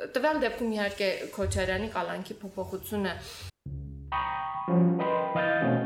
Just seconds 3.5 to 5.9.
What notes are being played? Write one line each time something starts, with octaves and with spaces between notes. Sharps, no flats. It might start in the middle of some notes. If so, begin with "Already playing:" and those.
C#2
G5 A#5 B5 C#6 D#6
F3 G3 C#4 F#4
A#4 B4 D#5 G5 B5 C6
E3 D#5 F5 D#6 G6 A6
B2 A3 C4 C#4 F#4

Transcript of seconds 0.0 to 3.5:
տվյալ դեպքում իհարկե Քոչարյանի կալանքի փոփոխությունը